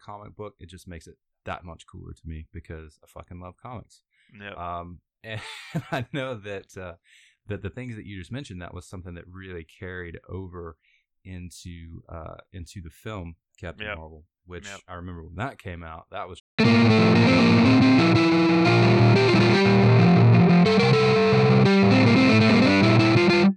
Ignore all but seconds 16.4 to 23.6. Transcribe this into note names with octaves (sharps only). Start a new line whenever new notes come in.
A3
A2 A#3
A2
A3
F3
A2 A#3
C4
F3
A#3
A2
A#2 C4
A#2 C4
F3 E4
F3 E4
F3
F3
A#2 F4
G3
A#2
A#2 G4
F4
G3 E4
F4
G3 G4
A#2
A#2
F3
A#2
F3
F3
G3 A4
C3 A#4
A4
G3
G3
C3
G3
G3 G4
A2
C4
G3
A#3
A2 C4
A3
A2
A3
G3 A#3 C4
C4
G3 D4
A#2 E4
G3 E4
G3 F4
G3 F4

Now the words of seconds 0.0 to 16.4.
comic book, it just makes it that much cooler to me because I fucking love comics. yep. Um, and I know that uh, that the things that you just mentioned that was something that really carried over into uh, into the film Captain Yep. Marvel, which Yep. I remember when that came out. That was